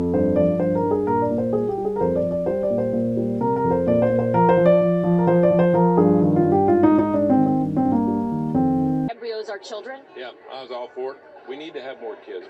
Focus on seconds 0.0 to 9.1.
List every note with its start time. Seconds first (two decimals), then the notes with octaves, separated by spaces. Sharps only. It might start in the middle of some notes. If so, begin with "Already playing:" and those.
Already playing: F2
0.13 G2 C5
0.36 F3 D5
0.60 G2 C5
0.75 A#4
0.83 G2
0.91 G#4
1.07 A#2 A#4
1.22 D5
1.31 A#2
1.38 C5
1.53 G3 G#4
1.68 G4
1.77 G3
1.85 G#4
1.96 A#4
2.01 F2 C5
2.16 D5
2.23 F2
2.31 D5
2.46 G3 C5
2.63 D5
2.70 A#2
2.78 C5
2.93 A#2
3.17 G3
3.40 C3 A#4
3.56 A#4
3.64 F2
3.71 C5
3.86 A#2 D5
4.02 C5
4.10 A#2
4.19 C5
4.34 F3 A#4
4.49 C5
4.57 F3
4.66 D5
4.81 F3
5.03 F3
5.18 A#4
5.27 F3 C5
5.43 D5
5.51 F3
5.59 C5
5.73 F3 A#4
5.97 G2 G#4
6.21 D#3
6.36 F4
6.44 G2
6.52 G4
6.67 G#2 F4
6.83 D#4
6.91 G#2
6.98 D#4
7.14 G#2 D4
7.30 C4
7.37 D#3
7.46 C4
7.62 G2
7.76 C4
7.85 G2
7.92 A#3
8.08 G3
8.31 D#3
8.54 F2 C4
8.78 D#3